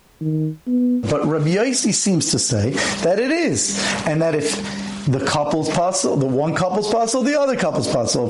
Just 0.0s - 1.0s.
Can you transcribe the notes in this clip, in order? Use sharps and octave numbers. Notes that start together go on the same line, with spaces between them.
D#3
B3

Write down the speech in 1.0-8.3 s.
But Rabbi Yaisi seems to say that it is, and that if the couple's puzzle, the one couple's puzzle, the other couple's puzzle.